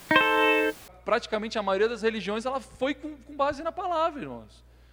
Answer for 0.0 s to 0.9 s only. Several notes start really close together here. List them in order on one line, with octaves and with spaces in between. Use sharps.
D#4 C5 A4